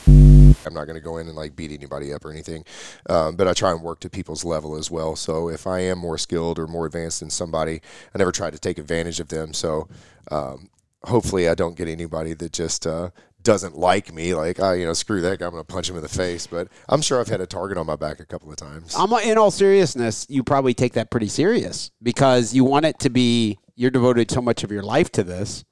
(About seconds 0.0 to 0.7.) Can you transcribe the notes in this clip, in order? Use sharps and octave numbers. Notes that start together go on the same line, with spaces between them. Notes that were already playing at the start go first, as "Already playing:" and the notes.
G1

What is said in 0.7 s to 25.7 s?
I'm not going to go in and like beat anybody up or anything. Um, but I try and work to people's level as well. So if I am more skilled or more advanced than somebody, I never try to take advantage of them. So um, hopefully I don't get anybody that just uh, doesn't like me. Like, oh, you know, screw that guy. I'm going to punch him in the face. But I'm sure I've had a target on my back a couple of times. I'm in all seriousness, you probably take that pretty serious because you want it to be you're devoted so much of your life to this.